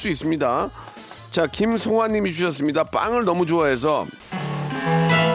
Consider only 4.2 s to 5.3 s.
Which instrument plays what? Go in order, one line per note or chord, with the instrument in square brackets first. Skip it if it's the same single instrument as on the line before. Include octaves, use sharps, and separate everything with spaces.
[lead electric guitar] D3 F#3
C4 G#4
[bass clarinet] E3
[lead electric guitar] A2 B5 [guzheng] B4 E5 F5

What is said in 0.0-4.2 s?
수 있습니다. 자, 김송환님이 주셨습니다. 빵을 너무 좋아해서